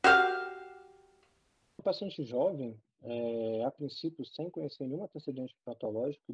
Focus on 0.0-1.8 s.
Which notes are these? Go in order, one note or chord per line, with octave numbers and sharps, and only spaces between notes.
F#4 G4 F5 G5